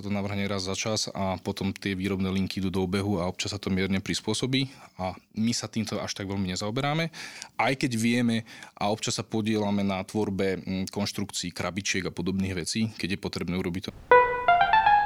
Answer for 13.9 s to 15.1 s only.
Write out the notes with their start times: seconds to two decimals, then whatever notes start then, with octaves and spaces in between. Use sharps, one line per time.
14.11 B4
14.48 F5
14.61 G5
14.73 A5
14.86 G#5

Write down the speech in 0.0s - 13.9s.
to navrhne raz za čas a potom tie výrobné linky idú do obehu a občas sa to mierne prispôsobí a my sa týmto až tak veľmi nezaoberáme. Aj keď vieme a občas sa podielame na tvorbe mm, konštrukcií krabičiek a podobných vecí, keď je potrebné urobiť